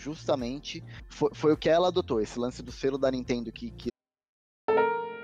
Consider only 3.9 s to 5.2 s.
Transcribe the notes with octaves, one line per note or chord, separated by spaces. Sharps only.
A4
A#4